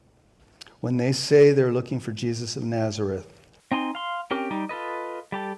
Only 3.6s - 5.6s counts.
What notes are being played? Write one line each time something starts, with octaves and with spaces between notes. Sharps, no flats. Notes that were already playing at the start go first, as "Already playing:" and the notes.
C4 D#4 G#5 C6
F5 C6
C4 C#4 G4 A#4
G3 D#4 G4
F4 A4 B4 D#5
G3 G4 A4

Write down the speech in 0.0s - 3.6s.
When they say they're looking for Jesus of Nazareth,